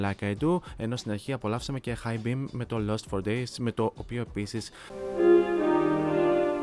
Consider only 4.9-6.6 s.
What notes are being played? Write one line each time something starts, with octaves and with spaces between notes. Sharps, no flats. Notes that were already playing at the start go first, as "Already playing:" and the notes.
Already playing: G3 C4
F4 G#4
D#3 G3 D4 D#4 G4
D4 F4